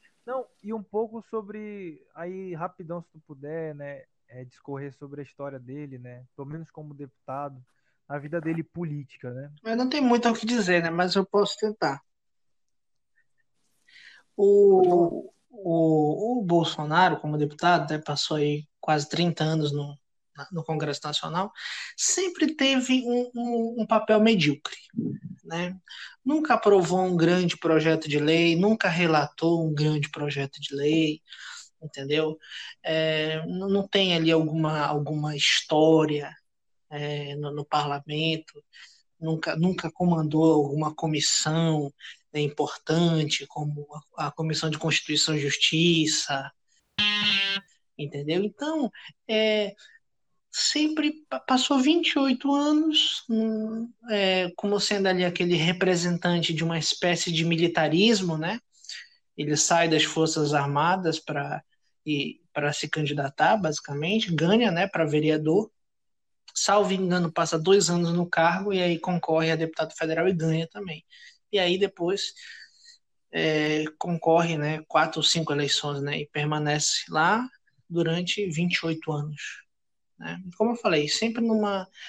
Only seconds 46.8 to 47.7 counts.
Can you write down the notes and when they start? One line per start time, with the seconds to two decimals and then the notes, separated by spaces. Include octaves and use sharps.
46.99 G#3
47.24 G#3
47.29 G3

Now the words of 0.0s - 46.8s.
Não, e um pouco sobre, aí rapidão se tu puder, né, é, discorrer sobre a história dele, né, pelo menos como deputado, a vida dele política, né? Eu não tenho muito o que dizer, né? Mas eu posso tentar. O, o, o Bolsonaro, como deputado, né, passou aí quase 30 anos no, no Congresso Nacional, sempre teve um, um, um papel medíocre. Né? Nunca aprovou um grande projeto de lei, nunca relatou um grande projeto de lei, entendeu? É, não não tem ali alguma, alguma história é, no, no parlamento, nunca, nunca comandou alguma comissão né, importante, como a, a Comissão de Constituição e Justiça,